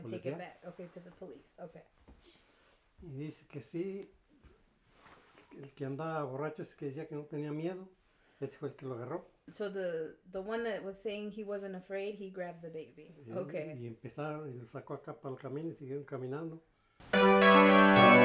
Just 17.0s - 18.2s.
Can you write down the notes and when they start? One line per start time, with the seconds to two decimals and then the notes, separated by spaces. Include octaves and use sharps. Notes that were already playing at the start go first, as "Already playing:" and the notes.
17.13 G3 B4 D5
17.41 C#5 E5
17.54 D4
17.68 E5 G5
17.96 B2 C#6 E6